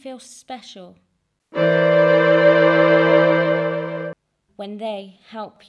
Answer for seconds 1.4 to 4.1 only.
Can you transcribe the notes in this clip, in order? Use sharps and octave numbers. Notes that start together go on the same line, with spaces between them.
E3 A#4 C5 D5